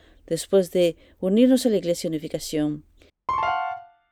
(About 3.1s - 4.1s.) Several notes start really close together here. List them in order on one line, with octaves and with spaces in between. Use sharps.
C6 C#6 A5 F5 F#5